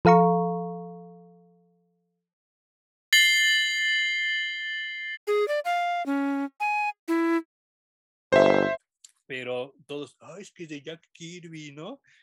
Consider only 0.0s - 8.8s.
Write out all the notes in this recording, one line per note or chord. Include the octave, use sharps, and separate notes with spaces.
F3 A4 F5 A#5 C#6
A6 C7 F#7 G7
G#4
D5
F5
C#4
G#5
E4
G1 C5 E5